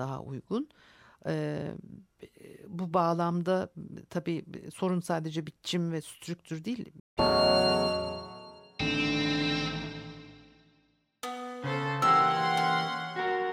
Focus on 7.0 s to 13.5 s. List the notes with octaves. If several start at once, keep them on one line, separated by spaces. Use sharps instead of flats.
E2 A2 C#3 F#3 D#5 A5 C#6 F6
A1 D3 D#3 C4
B3
C#3 A4 C5
E3 A#3 G4 F#5 C6 E6
C#4
F#4 A#4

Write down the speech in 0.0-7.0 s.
daha uygun. E, bu bağlamda tabii sorun sadece biçim ve strüktür değil,